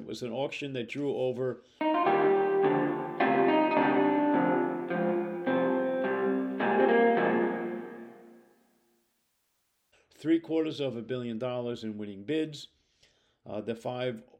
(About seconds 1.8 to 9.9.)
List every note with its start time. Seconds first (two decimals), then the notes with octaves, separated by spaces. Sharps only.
1.81 D#4
1.94 F4
2.06 D#2 D#3 G3 G4
2.63 D#2 D3 F3
3.20 D2 C3 G3 F4
3.48 D#4
3.71 D#4
3.77 D2 C3 G3 D4
4.33 D2 C3 F3
4.90 G#2 F3
5.47 C2 C3 F3 C4
6.04 C2 C3 G3
6.60 C2 A#2 G3 G#3
6.80 C4
6.88 A#3
7.17 C2 A#2 F3 G#3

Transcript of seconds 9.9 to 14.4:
three quarters of a billion dollars in winning bids. Uh, the five